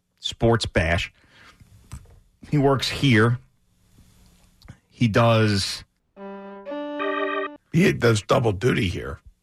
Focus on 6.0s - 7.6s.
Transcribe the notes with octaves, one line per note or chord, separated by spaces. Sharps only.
G3
D4
G4 D#5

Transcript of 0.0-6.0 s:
Sports Bash. He works here. He does.